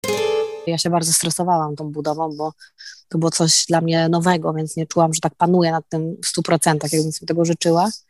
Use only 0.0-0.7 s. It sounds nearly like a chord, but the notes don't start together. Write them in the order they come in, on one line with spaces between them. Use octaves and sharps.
C5 G#4 D5 A4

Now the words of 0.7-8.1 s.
Ja się bardzo stresowałam tą budową, bo to było coś dla mnie nowego, więc nie czułam, że tak panuję nad tym w stu procentach, jakbym sobie tego życzyła,